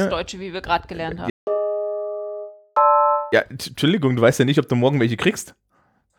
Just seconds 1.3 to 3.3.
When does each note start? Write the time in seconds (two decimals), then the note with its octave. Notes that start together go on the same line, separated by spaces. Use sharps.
1.47 G#4 D#5
2.76 D5 A5 C6 E6